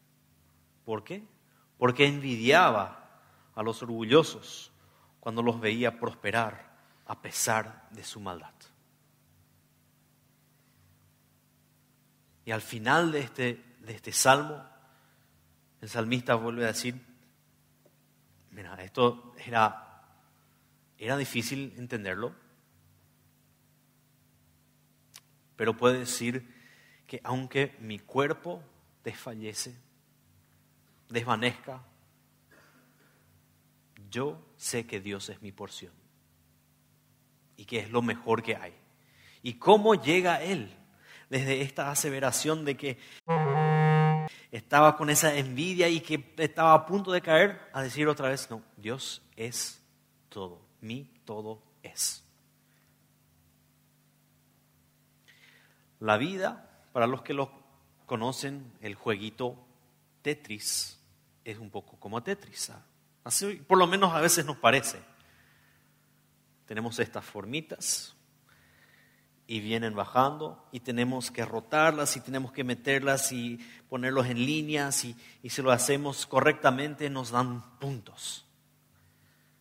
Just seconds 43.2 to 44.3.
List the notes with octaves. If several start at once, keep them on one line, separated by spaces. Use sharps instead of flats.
E3
D#3
C#3
D#3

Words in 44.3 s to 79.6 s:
estaba con esa envidia y que estaba a punto de caer a decir otra vez, no, Dios es todo, mi todo es. La vida, para los que lo conocen, el jueguito Tetris es un poco como Tetris. ¿ah? Así por lo menos a veces nos parece. Tenemos estas formitas y vienen bajando y tenemos que rotarlas y tenemos que meterlas y ponerlos en líneas y, y si lo hacemos correctamente nos dan puntos.